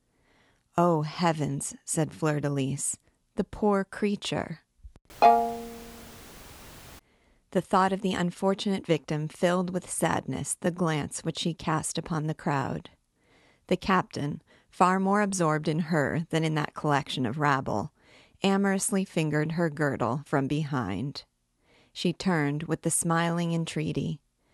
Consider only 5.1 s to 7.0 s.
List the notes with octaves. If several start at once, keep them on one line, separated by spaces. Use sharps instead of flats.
A#3 F5 G#5